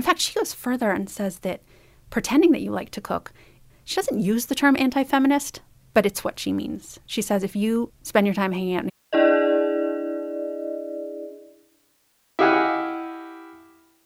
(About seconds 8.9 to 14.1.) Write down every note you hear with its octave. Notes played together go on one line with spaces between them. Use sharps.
D4 E4 G#4 D5 D#5
E4 G4 D#5 F5 F#5 G#5